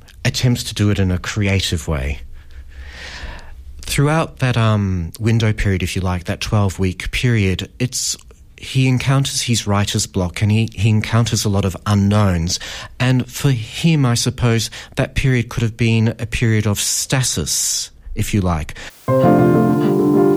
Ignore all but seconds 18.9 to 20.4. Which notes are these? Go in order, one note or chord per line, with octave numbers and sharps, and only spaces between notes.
C3 C5
F3 A3 D4 F4
C3 F4
F3 A3 D4
D3
G3 F4
D3
G3 F4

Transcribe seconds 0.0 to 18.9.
attempts to do it in a creative way. Throughout that um, window period, if you like, that 12 week period, it's he encounters his writer's block and he, he encounters a lot of unknowns. And for him, I suppose that period could have been a period of stasis, if you like.